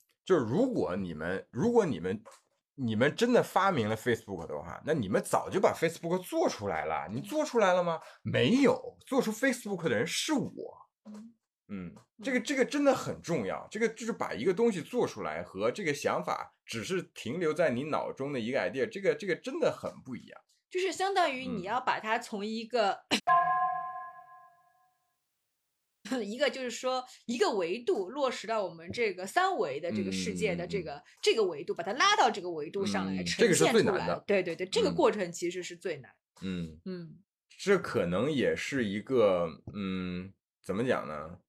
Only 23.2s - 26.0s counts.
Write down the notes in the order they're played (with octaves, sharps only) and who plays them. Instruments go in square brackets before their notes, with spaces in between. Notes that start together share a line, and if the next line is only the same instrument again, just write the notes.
[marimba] F5 F#5 C6 G#6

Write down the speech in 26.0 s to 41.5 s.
一个就是说一个维度落实到我们这个三维的这个世界的这个这个维度，把它拉到这个维度上来呈现出来。对对对，这个过程其实是最难。嗯嗯，这可能也是一个嗯，怎么讲呢？